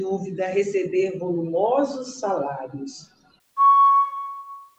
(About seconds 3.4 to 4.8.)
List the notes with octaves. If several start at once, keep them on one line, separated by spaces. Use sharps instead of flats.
C#6